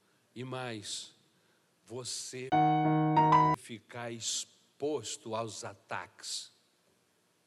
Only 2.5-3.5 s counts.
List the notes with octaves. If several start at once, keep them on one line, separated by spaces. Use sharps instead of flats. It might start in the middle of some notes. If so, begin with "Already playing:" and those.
D#3 F#5
D#3
D#3 A#5
B5